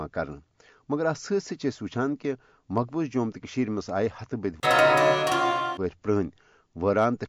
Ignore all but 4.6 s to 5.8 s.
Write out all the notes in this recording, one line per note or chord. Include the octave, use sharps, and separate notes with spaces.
D3 F#3 B3 D#4
F4
D#4
D4
F#4
F4